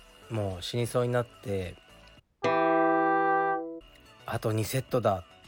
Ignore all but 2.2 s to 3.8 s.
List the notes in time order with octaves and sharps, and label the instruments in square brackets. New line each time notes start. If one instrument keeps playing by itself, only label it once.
[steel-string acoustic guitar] E3 [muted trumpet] G4